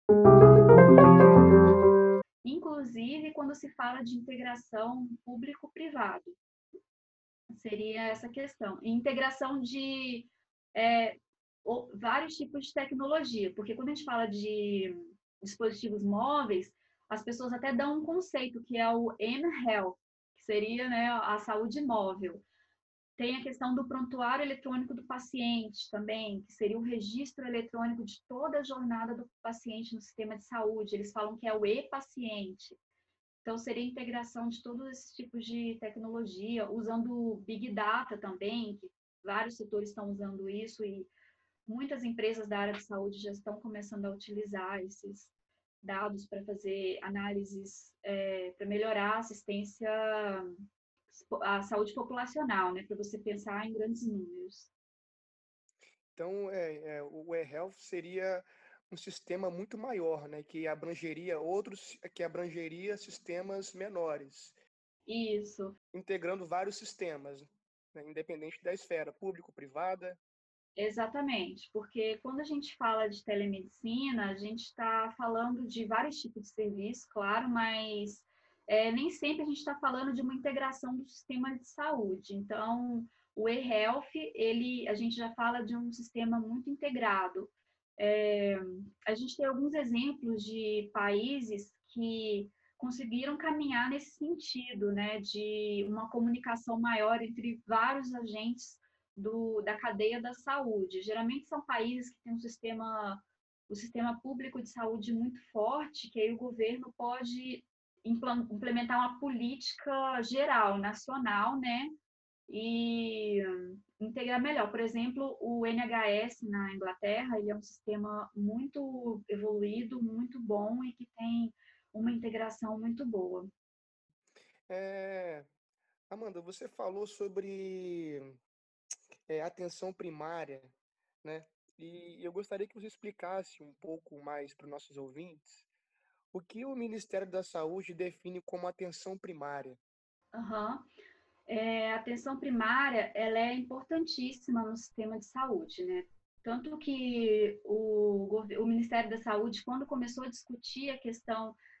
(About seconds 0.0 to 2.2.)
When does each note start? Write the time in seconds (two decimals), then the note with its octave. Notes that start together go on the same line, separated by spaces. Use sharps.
0.09 G#3
0.25 C2 G4
0.41 C2 G#4
0.56 C2 G#4
0.69 A#4
0.72 F3
0.78 C5
0.88 C3
0.98 C#5
1.04 F3
1.20 G3 C5
1.36 F2
1.51 G3
1.67 G3
1.82 G3